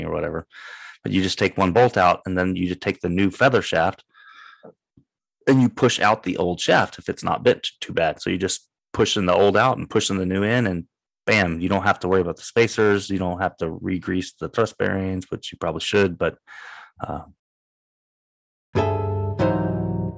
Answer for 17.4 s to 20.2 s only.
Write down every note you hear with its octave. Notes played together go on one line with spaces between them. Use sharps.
D2 G2 G#4 A4 E5
C2 G#2 E3 F#3 D#4 C5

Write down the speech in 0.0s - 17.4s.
or whatever, but you just take one bolt out and then you just take the new feather shaft and you push out the old shaft if it's not bent too bad. So you just pushing the old out and pushing the new in, and bam, you don't have to worry about the spacers. You don't have to re-grease the thrust bearings, which you probably should, but uh,